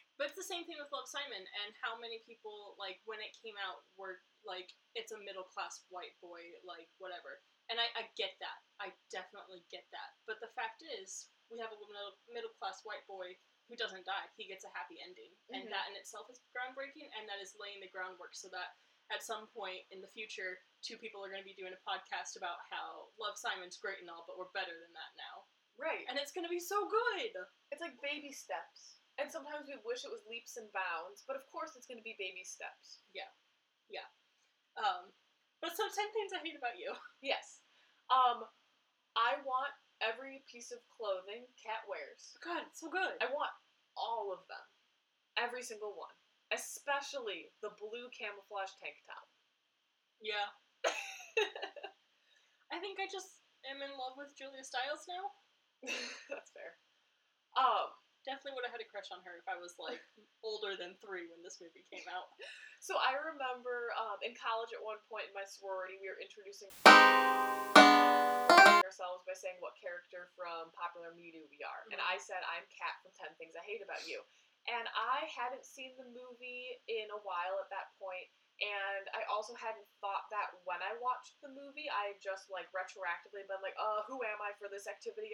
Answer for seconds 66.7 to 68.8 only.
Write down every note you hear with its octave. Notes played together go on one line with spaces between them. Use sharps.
G#3 C4 D#4 G4 B4
G#3 B3 D4
F4
G4
G#3 F4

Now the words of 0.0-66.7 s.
But it's the same thing with Love Simon and how many people like when it came out were like it's a middle class white boy like whatever, and I, I get that. I definitely get that. But the fact is, we have a middle middle class white boy who doesn't die. He gets a happy ending, and Mhm. that in itself is groundbreaking, and that is laying the groundwork so that at some point in the future, two people are going to be doing a podcast about how Love Simon's great and all, but we're better than that now, Right. and it's going to be so good. It's like baby steps. And sometimes we wish it was leaps and bounds, but of course it's going to be baby steps. Yeah. Yeah. Um, but so ten things I hate about you. Yes. Um, I want every piece of clothing Kat wears. God, so good. I want all of them. Every single one. Especially the blue camouflage tank top. Yeah. I think I just am in love with Julia Stiles now. That's fair. Um, Definitely would have had a crush on her if I was like older than three when this movie came out. so I remember um, in college at one point in my sorority, we were introducing